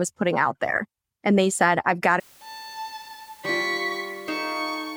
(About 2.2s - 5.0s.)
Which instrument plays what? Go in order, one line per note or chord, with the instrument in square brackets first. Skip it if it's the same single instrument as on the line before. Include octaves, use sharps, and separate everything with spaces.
[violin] A5
[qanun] G3 F4 [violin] C#6 B6
[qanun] D#4 A4 F5 [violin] C#6